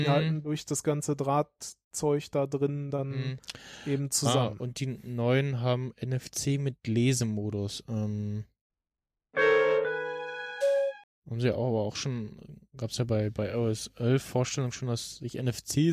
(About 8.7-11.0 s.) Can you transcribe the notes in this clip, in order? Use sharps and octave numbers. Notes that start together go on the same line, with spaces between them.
D#3 A4 A#4 C5 C#5
B4 G#5
C#5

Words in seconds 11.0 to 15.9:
haben sie auch, aber auch schon, gab's ja bei, bei iOS 11 Vorstellungen schon, dass sich NFC